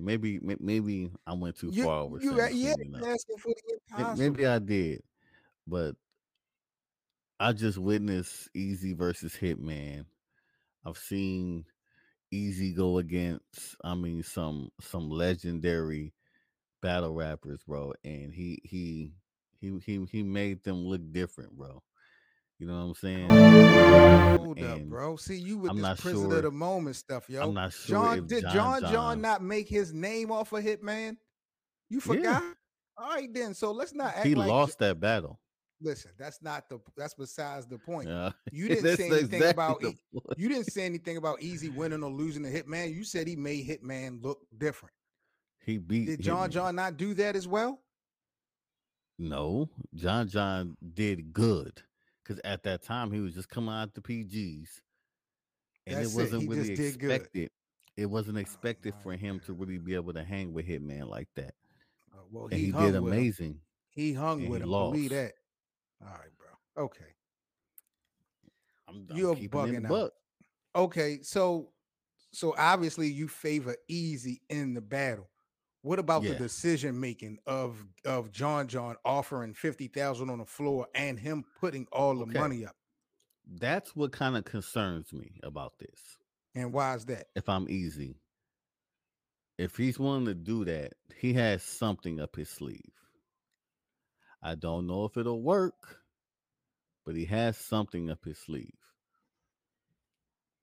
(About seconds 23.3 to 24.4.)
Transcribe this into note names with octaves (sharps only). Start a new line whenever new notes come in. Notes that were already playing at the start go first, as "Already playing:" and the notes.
Already playing: A2 E3 A3 D5
F2 D3 F3